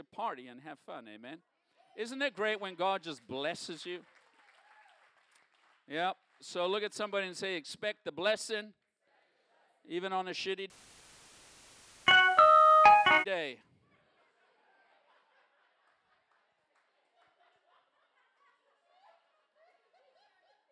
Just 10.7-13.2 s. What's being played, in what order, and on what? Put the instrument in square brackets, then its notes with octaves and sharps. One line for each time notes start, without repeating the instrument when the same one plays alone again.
[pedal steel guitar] F#4 F#5
[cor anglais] D#5 [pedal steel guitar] E6
[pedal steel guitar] G#5
D#4 F#4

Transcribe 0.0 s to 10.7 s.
party and have fun. Amen. Isn't it great when God just blesses you? Yep. So look at somebody and say, expect the blessing even on a shitty